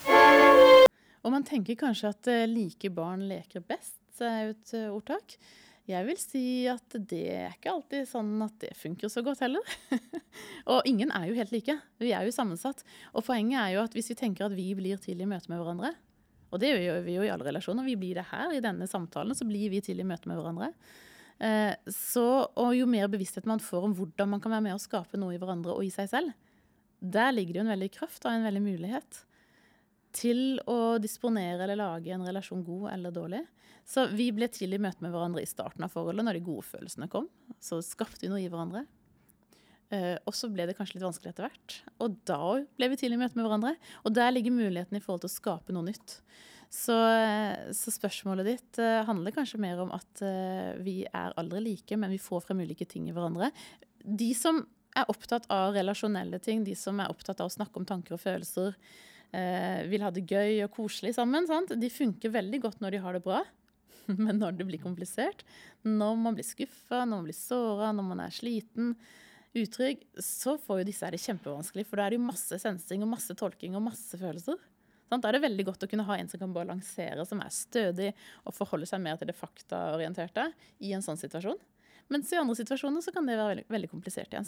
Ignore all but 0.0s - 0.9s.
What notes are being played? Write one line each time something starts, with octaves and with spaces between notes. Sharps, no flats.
D4 F4 A4 C#5
C5